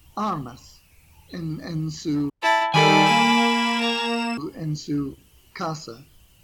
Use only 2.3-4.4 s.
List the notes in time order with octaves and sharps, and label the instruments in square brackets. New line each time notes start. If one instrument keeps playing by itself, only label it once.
[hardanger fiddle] E4 A5
[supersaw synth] D#3 G3 A4 [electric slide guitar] G#5 [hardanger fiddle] B5 D6
[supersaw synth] A#3 E7
[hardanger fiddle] A#5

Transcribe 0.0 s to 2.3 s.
armas en, en